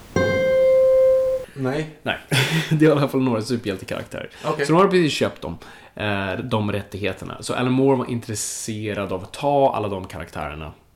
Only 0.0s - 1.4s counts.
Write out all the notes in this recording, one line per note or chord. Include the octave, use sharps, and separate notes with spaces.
C5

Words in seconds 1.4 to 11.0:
Nej. Nej, det är i alla fall några superhjältekaraktärer. Okej. Så de har precis köpt dem, eh, de rättigheterna. Så Alan Moore var intresserad av att ta alla de karaktärerna.